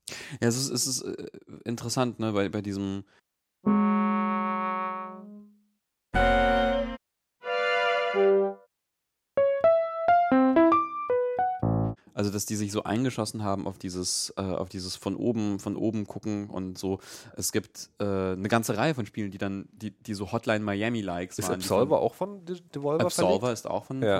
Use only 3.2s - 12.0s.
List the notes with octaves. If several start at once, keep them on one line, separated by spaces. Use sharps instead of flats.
F#3 G#3
F1 B2 A#3 C4 A#4 C#5 F#5
B4 D5 F5
G3 G4
C#5
E5
F5
C4
E4
D6
B4
F#5
A1